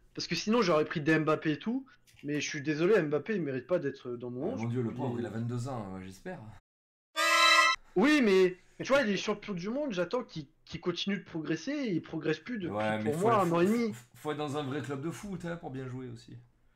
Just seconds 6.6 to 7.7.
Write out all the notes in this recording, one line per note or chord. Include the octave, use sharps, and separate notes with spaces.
E4 D5 D#5 C6 E6 B6